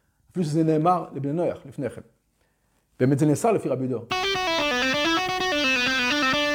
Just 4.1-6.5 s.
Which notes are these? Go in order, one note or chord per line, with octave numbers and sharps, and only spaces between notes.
F#4
G4
F#4
E4
D4
B3
C4
D4
E4
F#4
F#4
F#4
D4
C4
B3
C4
B3
D4
C4
D4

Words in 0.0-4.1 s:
אפילו שזה נאמר לבני נויח לפני כן. באמת זה נאסר לפי רבי דור.